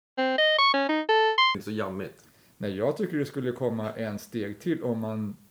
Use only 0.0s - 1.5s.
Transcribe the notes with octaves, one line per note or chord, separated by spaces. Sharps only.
C4
D#5
C#6
C#4
D#4
A4
C6